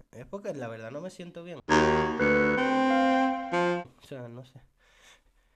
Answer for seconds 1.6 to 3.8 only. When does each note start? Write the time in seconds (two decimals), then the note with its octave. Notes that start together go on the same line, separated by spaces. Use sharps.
1.70 D#2 F#4 A#5 G#6
2.20 D2 B4 C#7
2.58 C4
2.90 F5
3.53 F3